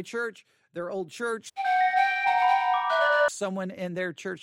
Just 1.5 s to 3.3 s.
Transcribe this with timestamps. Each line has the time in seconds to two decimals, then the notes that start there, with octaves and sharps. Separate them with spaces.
1.57 G5
1.65 F#5 G6
1.81 A#6
1.96 G5 G6
2.27 F#5 A#5
2.37 F#5
2.42 B5
2.48 G5
2.59 F#5
2.74 D6
2.90 E5 F#6
3.00 D5
3.12 D5